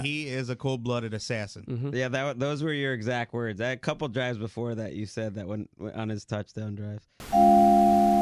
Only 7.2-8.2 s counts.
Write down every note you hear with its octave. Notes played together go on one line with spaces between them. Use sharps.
G#3 C#4 F4 F5 G5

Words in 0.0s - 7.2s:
he is a cold blooded assassin. Yeah, that those were your exact words. A couple drives before that, you said that when on his touchdown drive.